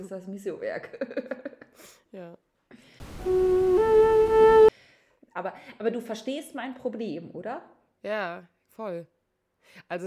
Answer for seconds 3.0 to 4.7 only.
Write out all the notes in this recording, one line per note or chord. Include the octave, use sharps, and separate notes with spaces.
F#4
A4
A4